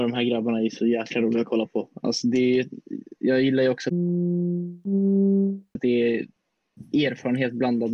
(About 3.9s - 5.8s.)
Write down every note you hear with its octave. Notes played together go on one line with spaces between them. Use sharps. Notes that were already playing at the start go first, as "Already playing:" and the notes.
Already playing: F3
G3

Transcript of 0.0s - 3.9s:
av de här grabbarna är så jäkla roliga att kolla på. Alltså det är, jag gillar ju också